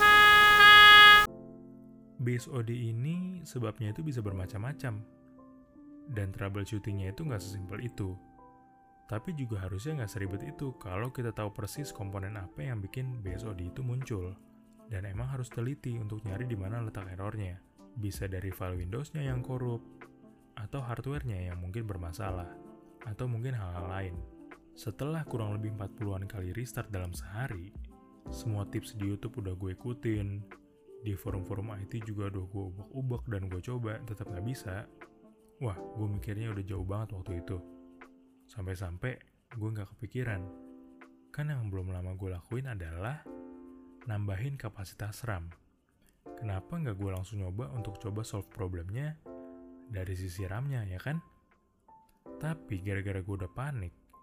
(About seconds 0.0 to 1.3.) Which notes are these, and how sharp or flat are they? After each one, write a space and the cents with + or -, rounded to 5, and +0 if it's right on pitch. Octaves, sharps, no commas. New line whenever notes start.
G#4 +10
G#4 +5